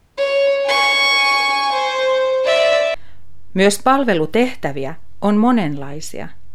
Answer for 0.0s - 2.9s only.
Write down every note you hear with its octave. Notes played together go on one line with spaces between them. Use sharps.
C#5
G#5 C#6
C5
D5 E5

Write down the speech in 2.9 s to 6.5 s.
Myös palvelutehtäviä on monenlaisia,